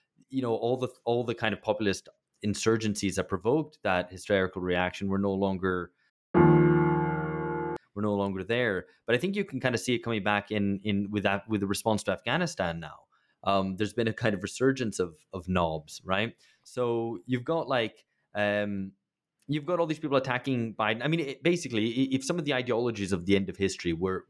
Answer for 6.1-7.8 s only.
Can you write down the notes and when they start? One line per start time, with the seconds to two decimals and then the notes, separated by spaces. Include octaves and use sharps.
6.34 D#2 D#3 F3 A#3 F4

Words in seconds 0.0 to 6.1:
you know all the all the kind of populist insurgencies that provoked that hysterical reaction were no longer